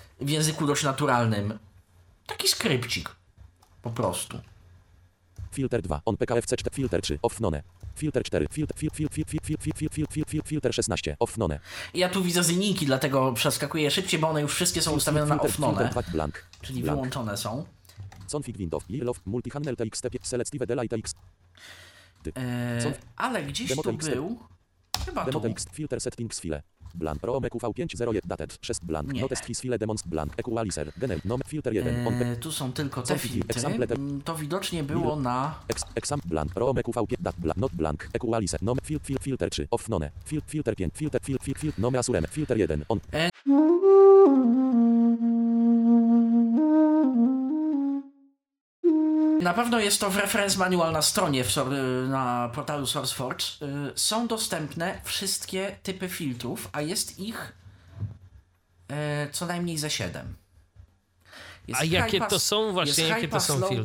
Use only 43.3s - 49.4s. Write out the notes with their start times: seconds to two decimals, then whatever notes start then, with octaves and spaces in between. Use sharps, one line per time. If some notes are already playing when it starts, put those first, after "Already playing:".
43.47 C#4
43.58 D#4
43.69 F4
43.80 G4
44.26 C#4
44.36 C4
44.44 A#3
44.54 C4
44.72 A#3
45.19 A#3
46.57 D#4
47.04 C4
47.15 A#3
47.26 C4
47.50 D#4
47.73 C#4
48.84 F4
48.89 D#4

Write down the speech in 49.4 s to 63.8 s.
Na pewno jest to w reference manual na stronie w, sor- na portalu SourceForge. E, Są dostępne wszystkie typy filtrów, a jest ich e, co najmniej ze 7. Jest A jakie pass- to są właśnie, jest jakie high to pass, są low filtry?